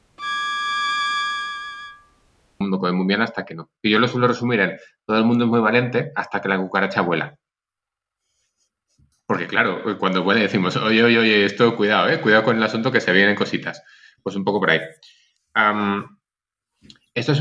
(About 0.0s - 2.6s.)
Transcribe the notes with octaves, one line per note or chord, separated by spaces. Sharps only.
D6 G#6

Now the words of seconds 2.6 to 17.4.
mundo come muy bien hasta que no. Y yo lo suelo resumir en, todo el mundo es muy valiente hasta que la cucaracha vuela. Porque claro, cuando vuela decimos, oye, oye, oye, esto, cuidado, eh, cuidado con el asunto que se vienen cositas. Pues un poco por ahí. estos,